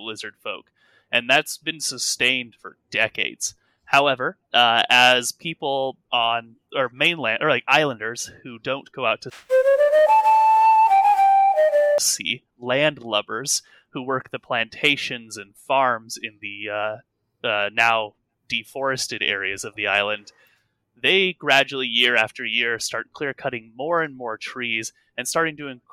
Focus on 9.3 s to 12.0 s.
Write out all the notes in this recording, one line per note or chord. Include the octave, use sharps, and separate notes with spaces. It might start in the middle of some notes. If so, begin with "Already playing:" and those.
C5
C#5
D5
D#5
A5
A5
G5
G#5
G5
D#5
D5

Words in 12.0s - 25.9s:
sea, landlubbers who work the plantations and farms in the uh, uh, now deforested areas of the island, they gradually, year after year, start clear cutting more and more trees and starting to